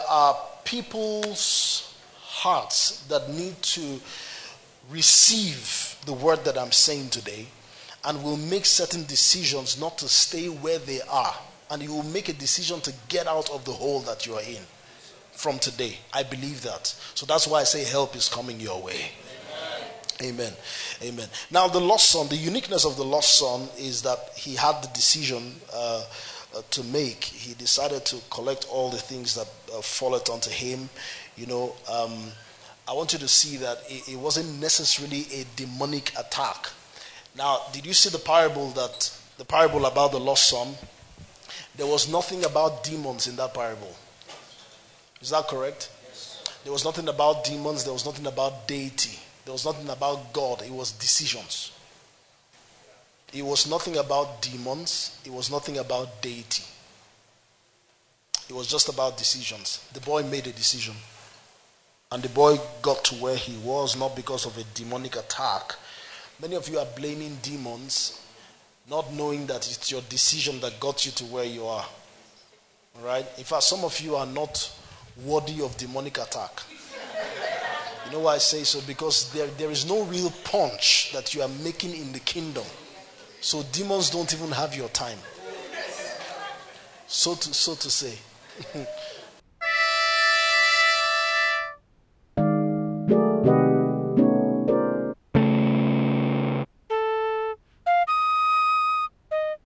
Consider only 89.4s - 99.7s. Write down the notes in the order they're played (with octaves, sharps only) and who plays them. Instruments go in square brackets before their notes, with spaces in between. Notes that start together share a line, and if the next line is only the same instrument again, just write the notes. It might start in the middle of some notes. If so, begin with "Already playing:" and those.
[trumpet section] D5 E5
[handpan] D#3 G#3 D5 F5
F#3 A3 F#4 G#4 A#4 D5
C3 D#3 G4 B4 D#5 F#5
A3 B3 C#4 D#4 C#5
F4 G#4 A#4 C5 D5
[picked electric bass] C#3 A3
[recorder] A4
F5
D#6
D#5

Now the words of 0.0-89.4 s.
are people's hearts that need to receive the word that I'm saying today and will make certain decisions not to stay where they are. And you will make a decision to get out of the hole that you are in from today. I believe that. So that's why I say help is coming your way. Amen. Amen. Now, the lost son, the uniqueness of the lost son is that he had the decision uh, uh, to make. He decided to collect all the things that uh, falleth unto him. You know, um, I want you to see that it, it wasn't necessarily a demonic attack now, did you see the parable that the parable about the lost son? There was nothing about demons in that parable. Is that correct? Yes. There was nothing about demons, there was nothing about deity, there was nothing about God, it was decisions. It was nothing about demons, it was nothing about deity. It was just about decisions. The boy made a decision. And the boy got to where he was not because of a demonic attack, Many of you are blaming demons, not knowing that it's your decision that got you to where you are. All right? In fact, some of you are not worthy of demonic attack. You know why I say so? Because there, there is no real punch that you are making in the kingdom. So demons don't even have your time. So to, so to say.